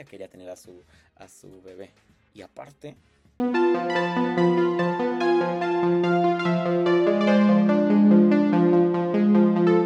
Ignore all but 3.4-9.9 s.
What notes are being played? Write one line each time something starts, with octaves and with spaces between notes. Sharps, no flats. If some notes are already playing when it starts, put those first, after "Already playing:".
Already playing: B3
F4 A5
F3
B5
F3 A5
B3
F3 B5
F4
F3 A5
B3
F4 G#5
F3
F4 A5
F3
F3 F5
F4
F5
F3 E5
F3
F3 D5
G#3
D5
G#3 C5
F3
D4
G#3
F3
D4
F3
F3
F3
G#3
F3
F3
A4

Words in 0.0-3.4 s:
quería tener a su, a su bebé. Y aparte,